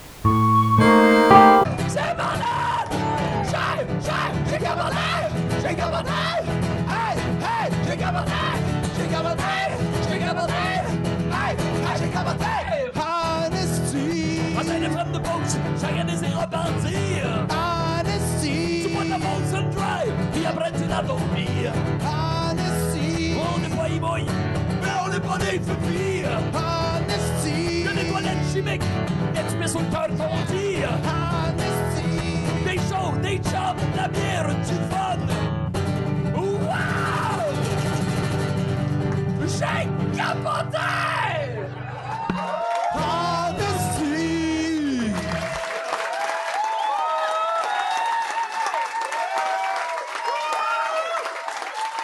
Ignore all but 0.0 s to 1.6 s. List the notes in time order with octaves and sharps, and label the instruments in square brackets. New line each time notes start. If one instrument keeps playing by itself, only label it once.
[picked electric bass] A2 [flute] C#6
[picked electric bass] A3 [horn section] A#3 D#4 C5
[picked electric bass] A3 [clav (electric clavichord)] G4 [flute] B5